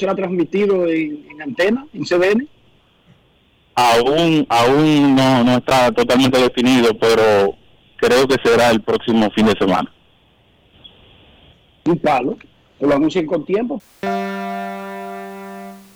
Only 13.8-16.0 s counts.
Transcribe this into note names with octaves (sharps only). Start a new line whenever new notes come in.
G3 F5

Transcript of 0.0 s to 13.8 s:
será transmitido en, en antena, en CDN? aún aún no, no está totalmente definido, pero creo que será el próximo fin de semana. un palo, que lo anuncien con tiempo